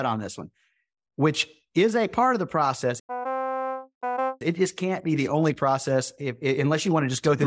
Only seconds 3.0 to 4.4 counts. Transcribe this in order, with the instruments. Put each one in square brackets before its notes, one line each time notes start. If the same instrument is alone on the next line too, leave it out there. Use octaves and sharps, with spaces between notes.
[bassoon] B3
C4
B3
C4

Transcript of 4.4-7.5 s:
It just can't be the only process if, if, unless you want to just go through.